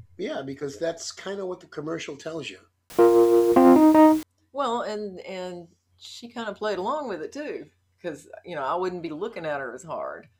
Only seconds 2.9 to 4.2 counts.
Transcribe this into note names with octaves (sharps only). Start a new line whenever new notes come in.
F4 A#4
C4 F4
D#4
D#4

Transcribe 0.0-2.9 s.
yeah. Because that's kind of what the commercial tells you.